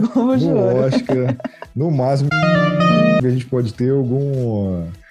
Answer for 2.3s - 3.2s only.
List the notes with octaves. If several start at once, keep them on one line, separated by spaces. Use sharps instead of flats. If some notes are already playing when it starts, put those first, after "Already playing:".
D#3 F5
F3 D#5
D3 D5
F3 D#5
A#3
G#3